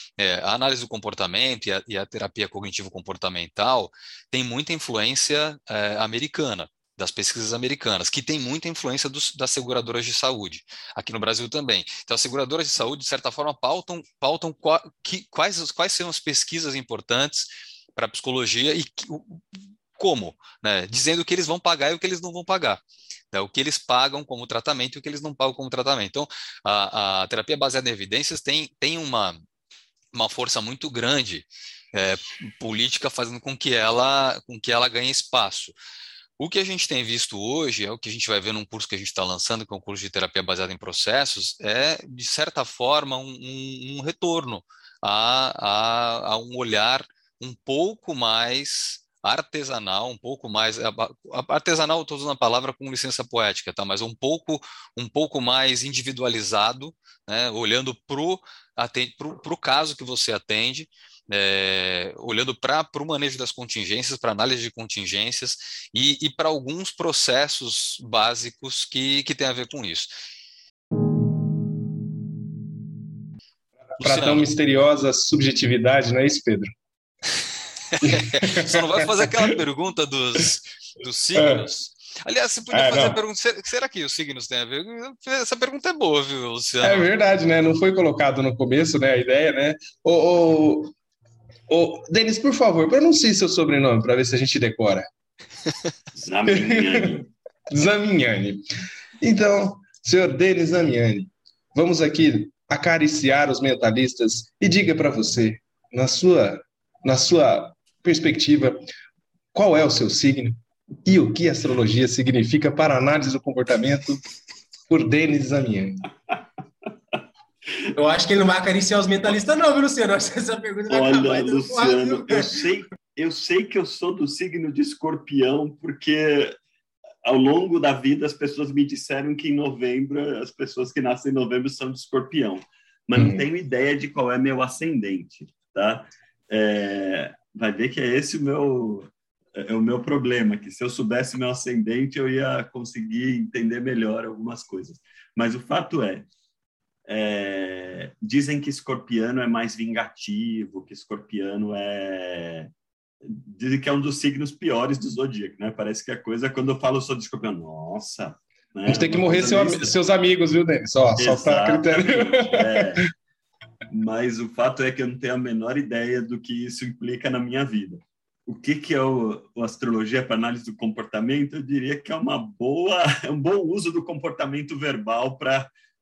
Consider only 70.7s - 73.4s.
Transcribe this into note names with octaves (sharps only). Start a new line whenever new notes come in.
A#2 D#3 G#3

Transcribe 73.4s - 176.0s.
Para tão misteriosa subjetividade, não é isso, Pedro? Só não vai fazer aquela pergunta dos, dos signos. Aliás, você podia é, fazer não. a pergunta: será que os signos têm a ver? Essa pergunta é boa, viu, Luciano? É verdade, né? Não foi colocado no começo, né? A ideia, né? Ô, ô, ô Denis, por favor, pronuncie seu sobrenome para ver se a gente decora. Zamignani. Zamignani. Então, senhor Denis Zamignani, vamos aqui acariciar os mentalistas e diga para você, na sua, na sua perspectiva, qual é o seu signo e o que a astrologia significa para a análise do comportamento por Denis Zamiani. Eu acho que ele não vai acariciar os mentalistas, não, viu, Luciano? Acho que essa pergunta vai Olha, Luciano, eu sei, eu sei que eu sou do signo de escorpião, porque ao longo da vida as pessoas me disseram que em novembro, as pessoas que nascem em novembro são de escorpião, mas não uhum. tenho ideia de qual é meu ascendente, tá? É, vai ver que é esse o meu, é, é o meu problema, que se eu soubesse meu ascendente, eu ia conseguir entender melhor algumas coisas. Mas o fato é, é, dizem que escorpiano é mais vingativo, que escorpiano é. Dizem que é um dos signos piores do zodíaco, né? Parece que a coisa, quando eu falo sou de escorpião, nossa. Né? A gente tem que morrer seu, seus amigos, viu, Denis? Só, só para critério. É. Mas o fato é que eu não tenho a menor ideia do que isso implica na minha vida o que, que é o, o astrologia para análise do comportamento? Eu diria que é uma boa, é um bom uso do comportamento verbal para